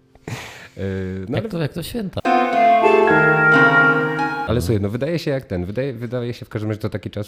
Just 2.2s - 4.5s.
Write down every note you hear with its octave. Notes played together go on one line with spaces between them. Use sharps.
B3 C4 F4 F#5
A3 F5
F4 G4 G#4 A5
D#3 A#4 G5 G#6
A#2 C#3 C4
G#5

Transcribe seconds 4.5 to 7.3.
Ale no. słuchaj, no wydaje się jak ten, wydaje, wydaje się w każdym razie to taki czas,